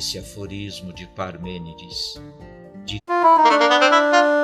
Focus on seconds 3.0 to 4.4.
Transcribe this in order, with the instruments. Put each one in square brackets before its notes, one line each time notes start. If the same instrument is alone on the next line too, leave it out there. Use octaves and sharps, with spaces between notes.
[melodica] F4
E4
D#4
[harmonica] A#3
[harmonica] A3 [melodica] D4
[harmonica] A#3
B3
C4
E4
F4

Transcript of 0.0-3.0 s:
esse aforismo de Parmênides, de